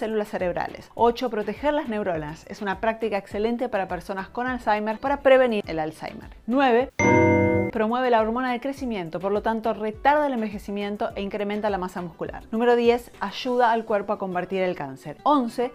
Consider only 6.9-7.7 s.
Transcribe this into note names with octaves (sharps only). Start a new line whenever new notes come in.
G2 B2 D4 E4 F#4 A#5 C7